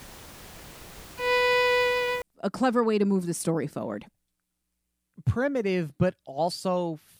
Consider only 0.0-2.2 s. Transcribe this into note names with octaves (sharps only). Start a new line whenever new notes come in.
B4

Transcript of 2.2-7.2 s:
a clever way to move the story forward. primitive, but also